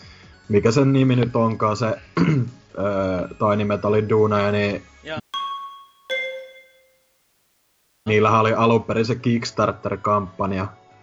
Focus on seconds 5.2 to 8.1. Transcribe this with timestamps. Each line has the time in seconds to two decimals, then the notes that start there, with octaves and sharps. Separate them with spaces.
5.34 C#6
6.10 C5 C7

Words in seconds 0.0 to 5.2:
mikä sen nimi nyt onkaan, se Tiny Metalin duunaja, niin Joo.